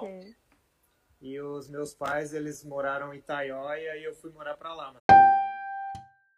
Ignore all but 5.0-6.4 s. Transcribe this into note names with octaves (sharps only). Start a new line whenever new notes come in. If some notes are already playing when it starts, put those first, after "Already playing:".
G5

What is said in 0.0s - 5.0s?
Okay. E os meus pais, eles moraram em Itaióia e eu fui morar para lá, uma